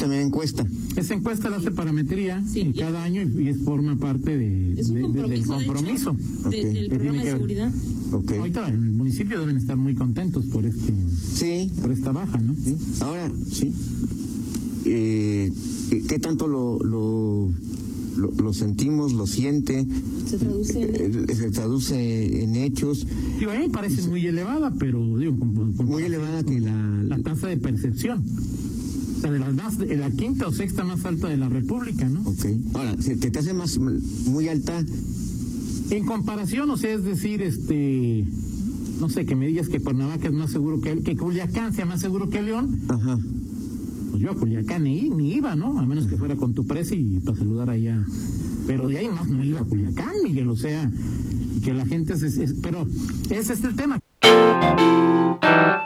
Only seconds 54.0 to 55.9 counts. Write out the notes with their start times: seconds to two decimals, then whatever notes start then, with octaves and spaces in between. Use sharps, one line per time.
54.23 C3 F3 A#3 F4 A4 D5
54.62 D#2 F5
54.78 E4 A4
55.43 E3 F#3 G3 D#4 A5